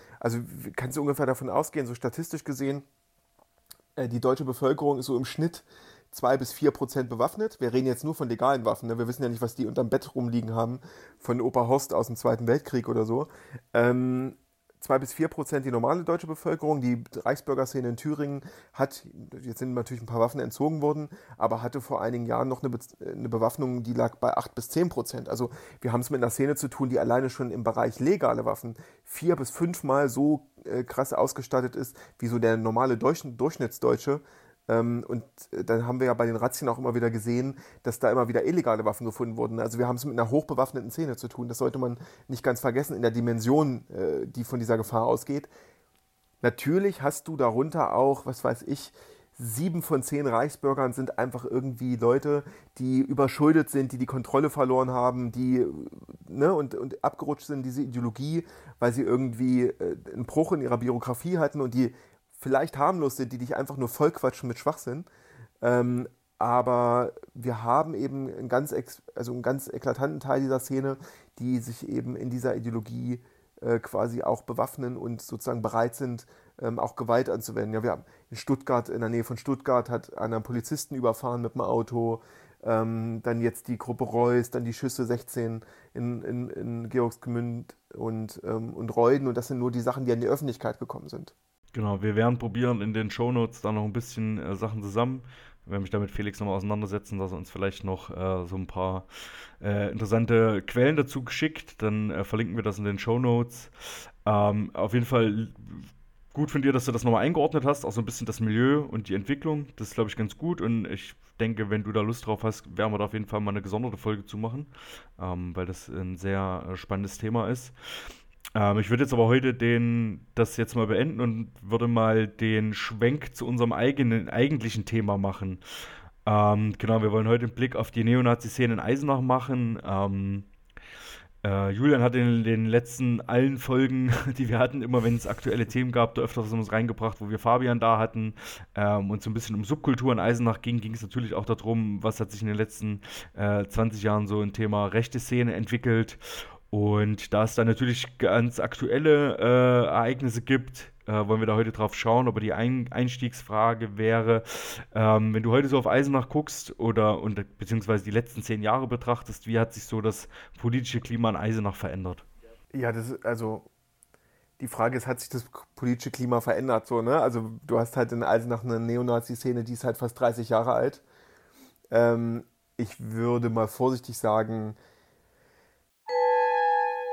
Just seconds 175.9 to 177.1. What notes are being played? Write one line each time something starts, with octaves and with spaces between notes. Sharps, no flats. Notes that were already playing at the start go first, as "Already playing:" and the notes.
B4 G#5 A5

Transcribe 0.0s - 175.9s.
Also kannst du ungefähr davon ausgehen, so statistisch gesehen, äh, die deutsche Bevölkerung ist so im Schnitt zwei bis vier Prozent bewaffnet. Wir reden jetzt nur von legalen Waffen. Ne? Wir wissen ja nicht, was die unterm Bett rumliegen haben von Opa Horst aus dem Zweiten Weltkrieg oder so. Ähm, zwei bis vier Prozent die normale deutsche Bevölkerung. Die Reichsbürgerszene in Thüringen hat, jetzt sind natürlich ein paar Waffen entzogen worden, aber hatte vor einigen Jahren noch eine, Be eine Bewaffnung, die lag bei acht bis zehn Prozent. Also wir haben es mit einer Szene zu tun, die alleine schon im Bereich legale Waffen vier bis fünfmal so äh, krass ausgestattet ist, wie so der normale Durch Durchschnittsdeutsche. Ähm, und äh, dann haben wir ja bei den Razzien auch immer wieder gesehen, dass da immer wieder illegale Waffen gefunden wurden. Also wir haben es mit einer hochbewaffneten Szene zu tun. Das sollte man nicht ganz vergessen in der Dimension, äh, die von dieser Gefahr ausgeht. Natürlich hast du darunter auch, was weiß ich, sieben von zehn Reichsbürgern sind einfach irgendwie Leute, die überschuldet sind, die die Kontrolle verloren haben, die ne, und, und abgerutscht sind, diese Ideologie, weil sie irgendwie äh, einen Bruch in ihrer Biografie hatten und die vielleicht harmlos sind, die dich einfach nur vollquatschen mit Schwachsinn. Ähm, aber wir haben eben einen ganz, also einen ganz eklatanten Teil dieser Szene, die sich eben in dieser Ideologie äh, quasi auch bewaffnen und sozusagen bereit sind, ähm, auch Gewalt anzuwenden. Ja, wir haben in Stuttgart, in der Nähe von Stuttgart, hat einer Polizisten überfahren mit dem Auto. Ähm, dann jetzt die Gruppe Reus, dann die Schüsse 16 in, in, in Georgsgmünd und, ähm, und Reuden. Und das sind nur die Sachen, die an die Öffentlichkeit gekommen sind. Genau, wir werden probieren, in den Shownotes da noch ein bisschen äh, Sachen zusammen. Ich werde mich da mit Felix nochmal auseinandersetzen, dass er uns vielleicht noch äh, so ein paar äh, interessante Quellen dazu geschickt. Dann äh, verlinken wir das in den Shownotes. Ähm, auf jeden Fall gut von dir, dass du das nochmal eingeordnet hast, auch so ein bisschen das Milieu und die Entwicklung. Das ist, glaube ich, ganz gut. Und ich denke, wenn du da Lust drauf hast, werden wir da auf jeden Fall mal eine gesonderte Folge zu machen, ähm, weil das ein sehr äh, spannendes Thema ist. Ähm, ich würde jetzt aber heute den, das jetzt mal beenden und würde mal den Schwenk zu unserem eigenen, eigentlichen Thema machen. Ähm, genau, wir wollen heute einen Blick auf die Neonazi-Szene in Eisenach machen. Ähm, äh, Julian hat in den letzten allen Folgen, die wir hatten, immer wenn es aktuelle Themen gab, da öfters uns reingebracht, wo wir Fabian da hatten ähm, und so ein bisschen um Subkultur in Eisenach ging, ging es natürlich auch darum, was hat sich in den letzten äh, 20 Jahren so ein Thema rechte Szene entwickelt. Und da es da natürlich ganz aktuelle äh, Ereignisse gibt, äh, wollen wir da heute drauf schauen. Aber die Ein Einstiegsfrage wäre, ähm, wenn du heute so auf Eisenach guckst oder und, beziehungsweise die letzten zehn Jahre betrachtest, wie hat sich so das politische Klima in Eisenach verändert? Ja, das ist also die Frage ist, hat sich das politische Klima verändert so, ne? Also du hast halt in Eisenach eine Neonazi-Szene, die ist halt fast 30 Jahre alt. Ähm, ich würde mal vorsichtig sagen,